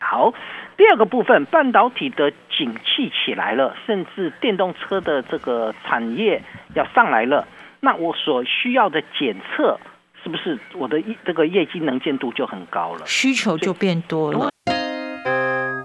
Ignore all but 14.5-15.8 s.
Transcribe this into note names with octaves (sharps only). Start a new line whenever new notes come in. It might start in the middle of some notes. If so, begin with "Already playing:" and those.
C4 D#4 D#5 F5 G#6
C3 C4 D#6 G#6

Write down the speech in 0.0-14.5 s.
好，第二个部分，半导体的景气起来了，甚至电动车的这个产业要上来了，那我所需要的检测。是不是我的这个业绩能见度就很高了？需求就变多了。